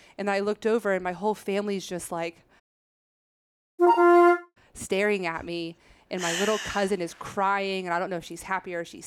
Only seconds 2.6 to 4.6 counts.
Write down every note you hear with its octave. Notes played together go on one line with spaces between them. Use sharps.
F4
A#5
F4